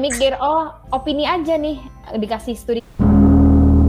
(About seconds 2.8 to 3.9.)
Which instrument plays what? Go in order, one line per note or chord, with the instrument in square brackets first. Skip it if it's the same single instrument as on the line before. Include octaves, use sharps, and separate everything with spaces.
[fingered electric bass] D#1 G#3 C#4